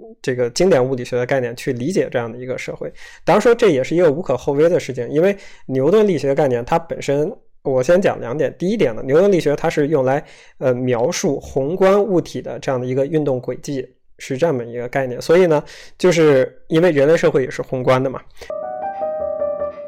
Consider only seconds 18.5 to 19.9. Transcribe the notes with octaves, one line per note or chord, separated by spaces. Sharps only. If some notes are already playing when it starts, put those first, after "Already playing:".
Already playing: D5 D#5
F#5
G5
D#5
D5
D5
D5